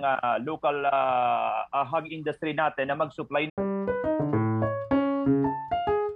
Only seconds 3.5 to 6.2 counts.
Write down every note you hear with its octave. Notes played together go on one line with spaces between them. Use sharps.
G3
B4
D#4
D3
A2
C#5
C#4
C#3
A5
F5
G#4